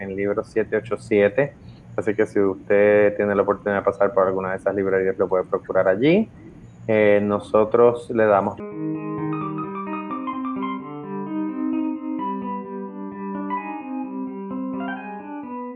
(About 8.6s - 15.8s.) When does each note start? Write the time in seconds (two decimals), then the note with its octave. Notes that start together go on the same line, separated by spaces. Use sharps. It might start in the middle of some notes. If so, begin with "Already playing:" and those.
Already playing: G#3
8.72 D#3
8.95 G#3
9.18 D#3
9.33 D#6
9.41 G3 D6
9.58 D#6
9.64 G3
9.75 D6
9.87 D#4
9.93 D#6
10.10 C4 D6
10.27 C6
10.33 C4
10.45 D6
10.56 G3
10.63 C6
10.80 D3
11.03 G3
11.26 D#4
11.49 C4
11.73 D#4
11.96 C4
12.19 G3 B5
12.42 B3
12.65 G3
12.88 D4
13.12 G3
13.35 D4
13.50 B5
13.57 D#4 G#5
13.80 C4
14.04 G3
14.27 G3
14.51 C4
14.74 G3
14.80 F5
14.88 G5
14.96 G#3 G#5
15.20 D4
15.43 B3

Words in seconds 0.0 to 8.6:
en Libro 787 Así que si usted tiene la oportunidad de pasar por alguna de esas librerías, lo puede procurar allí. Eh, nosotros le damos